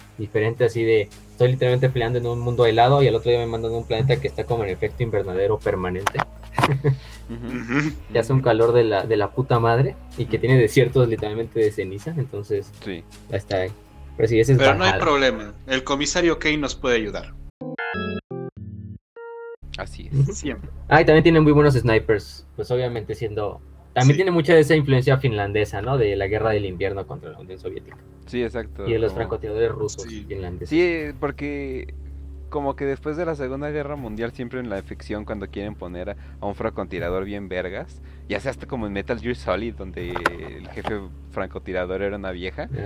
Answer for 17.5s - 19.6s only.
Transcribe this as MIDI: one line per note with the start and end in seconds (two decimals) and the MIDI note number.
17.61 17.75 51
17.61 17.75 59
17.61 17.75 60
17.78 17.93 70
17.78 17.93 77
17.78 17.93 78
17.78 17.93 80
17.78 17.93 81
17.78 17.93 84
17.94 18.19 42
17.94 18.19 54
17.94 18.19 56
17.94 18.19 57
17.94 18.19 88
17.94 18.19 92
18.31 18.49 48
18.31 18.49 53
18.31 18.49 67
18.57 18.96 42
18.57 18.96 45
19.16 19.54 70